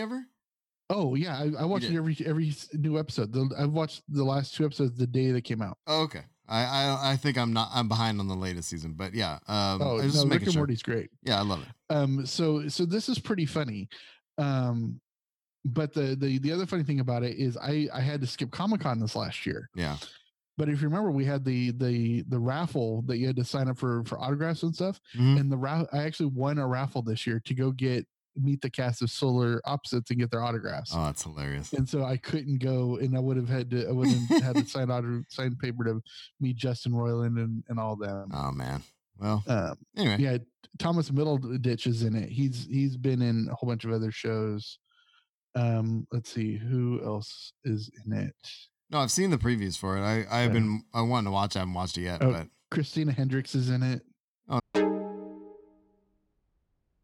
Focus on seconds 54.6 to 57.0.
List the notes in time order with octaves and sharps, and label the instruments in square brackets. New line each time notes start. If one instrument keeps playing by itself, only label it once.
[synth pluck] G3 D#4 G#4 A4